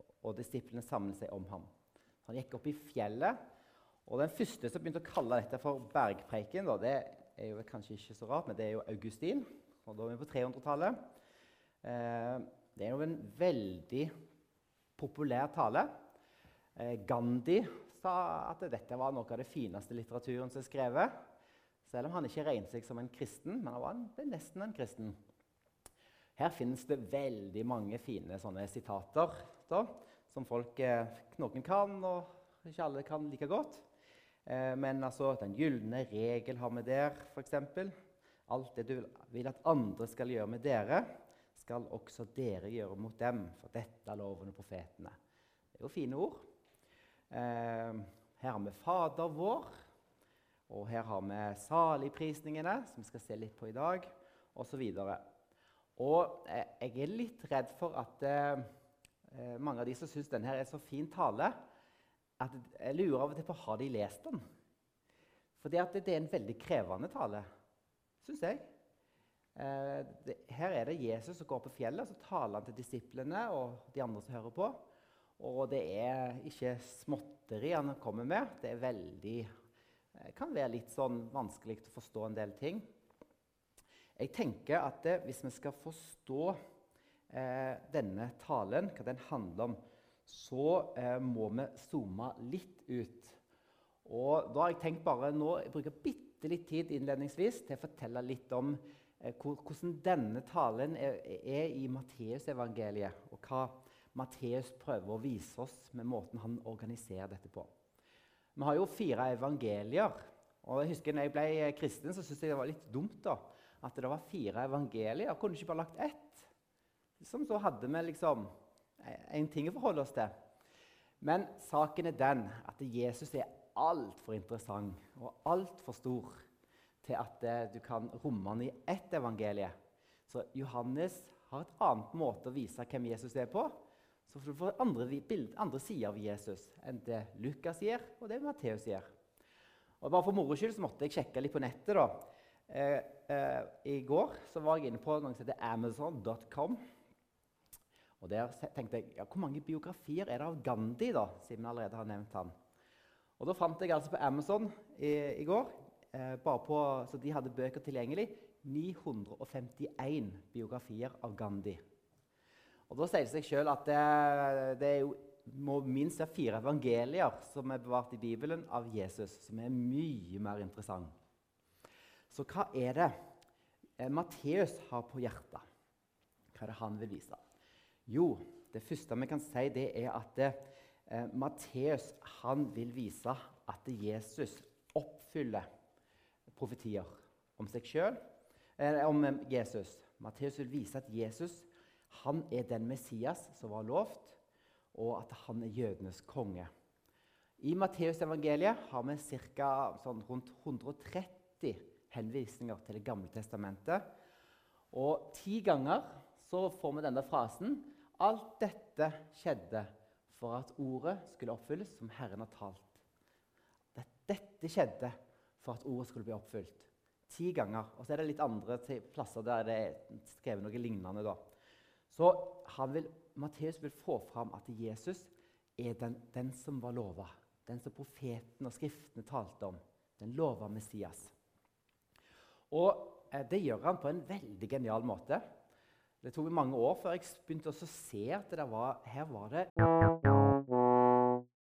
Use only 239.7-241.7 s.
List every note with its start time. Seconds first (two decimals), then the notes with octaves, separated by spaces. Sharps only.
239.79 A2 E3
240.01 G#2
240.25 G#2 C#3
240.70 B2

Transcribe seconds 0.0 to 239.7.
og disiplene samlet seg om ham. Han gikk opp i fjellet, og Den første som begynte å kalle dette for bergpreiken, det er jo kanskje ikke så rart, men det er jo Augustin. og Da er vi på 300-tallet. Eh, det er jo en veldig populær tale. Eh, Gandhi sa at dette var noe av det fineste litteraturen som er skrevet. Selv om han ikke regnet seg som en kristen, men han var en, nesten en kristen. Her finnes det veldig mange fine sånne sitater da, som folk, eh, noen kan, og ikke alle kan like godt. Men altså, den gylne regel har vi der, f.eks. Alt det du vil at andre skal gjøre med dere, skal også dere gjøre mot dem. For dette er loven og profetene. Det er jo fine ord. Eh, her har vi Fader vår, og her har vi saligprisningene, som vi skal se litt på i dag, osv. Og, og eh, jeg er litt redd for at eh, eh mange av de som syns denne er så fin tale, at jeg lurer av og til på har de lest den. For det, det er en veldig krevende tale, syns jeg. Eh, det, her er det Jesus som går på fjellet, og så taler han til disiplene og de andre som hører på. Og det er ikke småtteri han kommer med. Det veldig, eh, kan være litt sånn vanskelig å forstå en del ting. Jeg tenker at det, hvis vi skal forstå eh, denne talen, hva den handler om, så eh, må vi zoome litt ut. Og da har jeg tenkt bare nå jeg bruker bitte litt tid innledningsvis til å fortelle litt om hvordan denne talen er, er i Matteusevangeliet, og hva Matteus prøver å vise oss med måten han organiserer dette på. Vi har jo fire evangelier. og jeg husker når jeg ble kristen, så syntes jeg det var litt dumt da, at det var fire evangelier. Jeg kunne ikke bare lagt ett. Som så hadde vi liksom en ting å forholde oss til. Men saken er den at Jesus er altfor interessant og altfor stor til at eh, du kan romme den i ett evangelie. Så Johannes har et annet måte å vise hvem Jesus er på. Så du får andre, andre sider av Jesus enn det Lukas gjør, og det Matteus gjør. Og bare For moro skyld så måtte jeg sjekke litt på nettet. da. Eh, eh, I går så var jeg inne på noe som heter amazon.com. Og der tenkte jeg ja, hvor mange biografier er det av Gandhi, da, siden vi allerede har nevnt han. Og Da fant jeg altså på Amazon i, i går, eh, på, så de hadde bøker tilgjengelig, 951 biografier av Gandhi. Og Da sier det seg sjøl at det, det jo, må minst være fire evangelier som er bevart i Bibelen av Jesus, som er mye mer interessant. Så hva er det eh, Matteus har på hjertet? Hva er det han vil vise? Jo, det første vi kan si, det er at eh, Matteus vil vise at Jesus oppfyller profetier om seg sjøl, om eh, Jesus. Matteus vil vise at Jesus han er den Messias som var lovt, og at han er jødenes konge. I Matteusevangeliet har vi ca. Sånn rundt 130 henvisninger til Det gamle testamentet. Og ti ganger så får vi denne frasen Alt dette skjedde for at ordet skulle oppfylles som Herren har talt. Dette skjedde for at ordet skulle bli oppfylt. Ti ganger. Og så er det litt andre plasser der det er skrevet noe lignende. da. Så vil, Matteus vil få fram at Jesus er den, den som var lova. Den som profeten og skriftene talte om. Den lova Messias. Og eh, det gjør han på en veldig genial måte. Det tok mange år før jeg begynte å se at det var, her var det